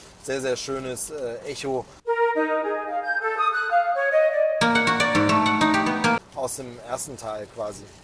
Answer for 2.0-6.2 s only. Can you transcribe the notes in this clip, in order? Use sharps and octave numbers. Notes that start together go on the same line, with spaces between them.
A#4
D#4
G#4
F5
G6
A4
D#6
F#6
F5
C#5
D#5
D5
A#3
F#5
F#4
D5
G#2
A3
F#5
D#4
G4
B3
A#3